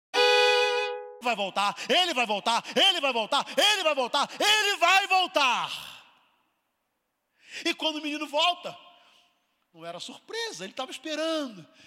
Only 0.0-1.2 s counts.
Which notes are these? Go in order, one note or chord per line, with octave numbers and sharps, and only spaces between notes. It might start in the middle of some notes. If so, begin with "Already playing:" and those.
G#4 B4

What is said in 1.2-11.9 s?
vai voltar, ele vai voltar, ele vai voltar, ele vai voltar, ele vai voltar. E quando o menino volta, não era surpresa, ele estava esperando.